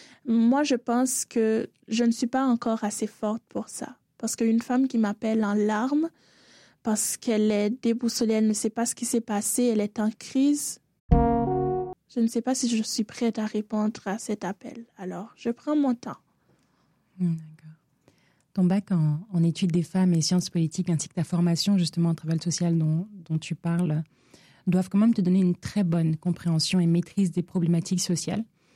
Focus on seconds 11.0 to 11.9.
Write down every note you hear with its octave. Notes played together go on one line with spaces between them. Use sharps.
C#3 A#3
F#4